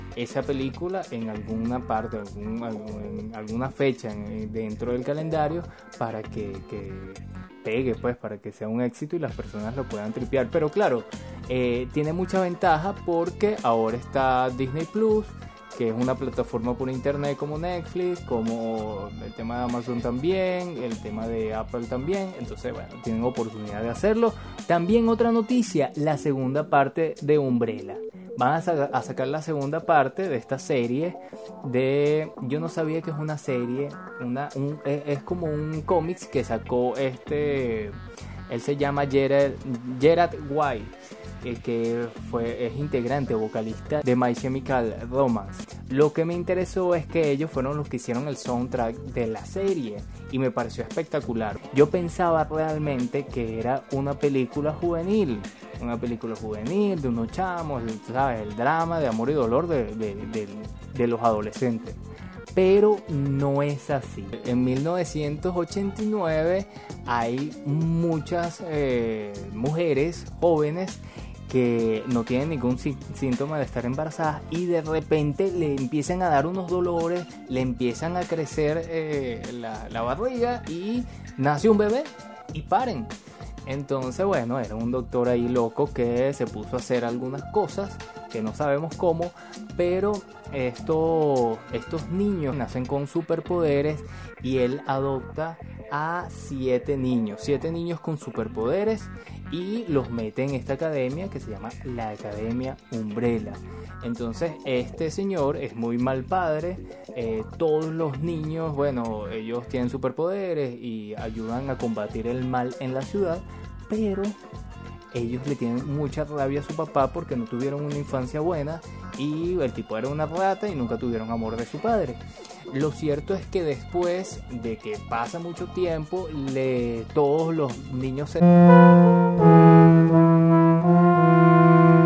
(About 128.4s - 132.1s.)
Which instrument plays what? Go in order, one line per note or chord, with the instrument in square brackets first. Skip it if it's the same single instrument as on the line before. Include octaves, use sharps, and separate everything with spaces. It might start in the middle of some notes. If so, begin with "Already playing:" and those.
Already playing: [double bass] F3
[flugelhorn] B4
A#4
[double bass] E3 [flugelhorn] G#4
[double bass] E3 [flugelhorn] E4
[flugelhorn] E4
[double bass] F3 [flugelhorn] F4
[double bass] E3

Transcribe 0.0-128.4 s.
esa película en alguna parte, algún, en alguna fecha dentro del calendario para que pegue, pues, para que sea un éxito y las personas lo puedan tripear. Pero claro, eh, tiene mucha ventaja porque ahora está Disney Plus, que es una plataforma por internet como Netflix, como el tema de Amazon también, el tema de Apple también. Entonces, bueno, tienen oportunidad de hacerlo. También otra noticia, la segunda parte de Umbrella. Van a, sacar la segunda parte de esta serie de... Yo no sabía que es una serie, una, es, como un cómics que sacó este... Él se llama Gerard, Gerard White que fue, es integrante, vocalista de My Chemical Romance. Lo que me interesó es que ellos fueron los que hicieron el soundtrack de la serie y me pareció espectacular. Yo pensaba realmente que era una película juvenil, una película juvenil de unos chamos, ¿sabes? El drama de amor y dolor de, de, los adolescentes pero no es así. En 1989 hay muchas eh, mujeres jóvenes que no tienen ningún síntoma de estar embarazada y de repente le empiezan a dar unos dolores, le empiezan a crecer eh, la barriga y nace un bebé y paren. Entonces, bueno, era un doctor ahí loco que se puso a hacer algunas cosas que no sabemos cómo, pero esto, estos niños nacen con superpoderes y él adopta a siete niños, siete niños con superpoderes y los mete en esta academia que se llama la Academia Umbrella. Entonces este señor es muy mal padre, eh, todos los niños, bueno, ellos tienen superpoderes y ayudan a combatir el mal en la ciudad, pero ellos le tienen mucha rabia a su papá porque no tuvieron una infancia buena y el tipo era una rata y nunca tuvieron amor de su padre. Lo cierto es que después de que pasa mucho tiempo, le, todos los niños se